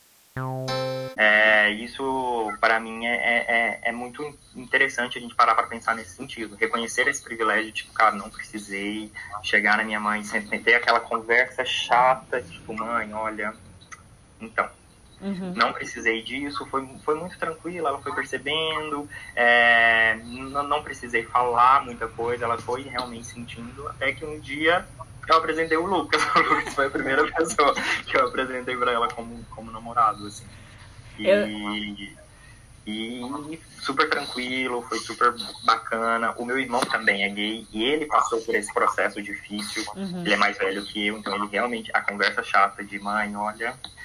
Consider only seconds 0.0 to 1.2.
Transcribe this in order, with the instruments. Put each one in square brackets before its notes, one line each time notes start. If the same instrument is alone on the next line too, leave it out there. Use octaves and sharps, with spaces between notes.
[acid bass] C3
[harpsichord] C4 A4